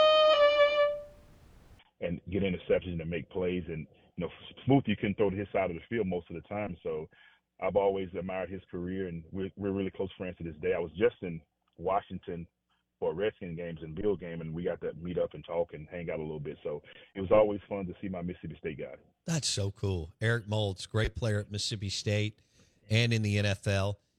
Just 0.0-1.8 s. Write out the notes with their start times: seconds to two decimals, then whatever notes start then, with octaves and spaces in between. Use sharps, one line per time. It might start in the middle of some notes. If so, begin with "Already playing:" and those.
Already playing: D#5
0.33 D5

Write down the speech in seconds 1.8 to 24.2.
and get interceptions and make plays. And you know, Smoot you can throw to his side of the field most of the time. So I've always admired his career, and we're we're really close friends to this day. I was just in Washington for Redskin games and Bill game, and we got to meet up and talk and hang out a little bit. So it was always fun to see my Mississippi State guy. That's so cool. Eric Moulds, great player at Mississippi State and in the NFL.